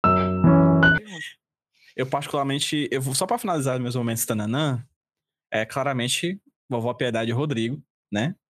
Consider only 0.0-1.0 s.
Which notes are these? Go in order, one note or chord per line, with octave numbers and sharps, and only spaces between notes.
F#2 E6
E3 C#4
F#6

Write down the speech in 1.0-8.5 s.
de ruim. Eu particularmente, eu vou só pra finalizar meus momentos tananã, é claramente vovó Piedade e Rodrigo, né?